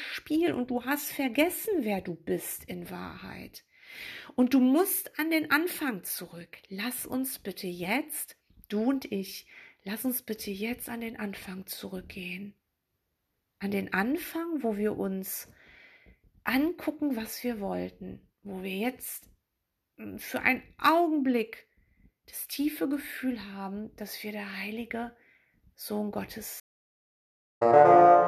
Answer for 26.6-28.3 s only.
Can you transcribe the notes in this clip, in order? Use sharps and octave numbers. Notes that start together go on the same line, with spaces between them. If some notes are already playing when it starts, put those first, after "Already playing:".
A#2
D3
F3